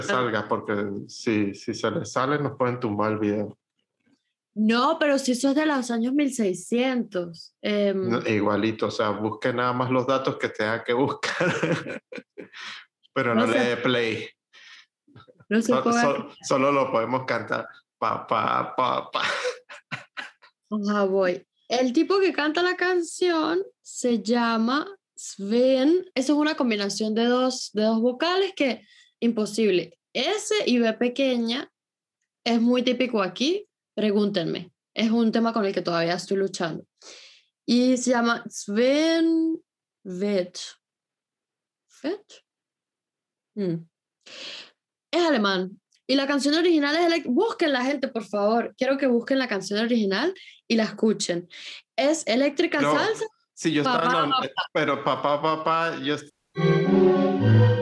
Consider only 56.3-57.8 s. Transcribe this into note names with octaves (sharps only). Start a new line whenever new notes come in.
D#3 F3 G4 G5 C#6 B6
G3 C#4 F#4
A2 B4 A#5 G6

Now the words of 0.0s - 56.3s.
salga, porque si, si se le sale nos pueden tumbar el video. No, pero si eso es de los años 1600. Em, igualito, o sea, busque nada más los datos que tenga que buscar. pero no, le dé play. No solo lo podemos cantar. Pa, pa, pa, pa. voy. El tipo que canta la canción se llama Sven, eso es una combinación de dos, de dos vocales que imposible. S y B pequeña es muy típico aquí, pregúntenme. Es un tema con el que todavía estoy luchando. Y se llama Sven Vet. ¿Vet? Mm. Es alemán. Y la canción original es... Busquen la gente, por favor. Quiero que busquen la canción original y la escuchen. Es Eléctrica Salsa Sí, yo estaba en la, pero papá, papá, yo,